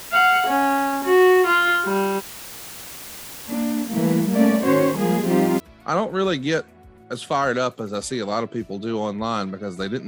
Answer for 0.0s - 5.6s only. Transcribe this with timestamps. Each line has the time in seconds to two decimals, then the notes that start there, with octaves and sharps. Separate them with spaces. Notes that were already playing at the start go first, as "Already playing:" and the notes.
0.12 F5 F#5
0.47 C#4
1.04 F#4
1.46 F4
1.85 G3
3.47 A#3 D4
3.90 E3 G3 A3 A#3
4.30 G3 A3 A#3 C#4 D5
4.63 D#3 C#4 F#4 C5 C#5
4.97 F3 G3 G#3 A#3 G#4
5.25 F3 G3 C4 D#4 F4 G4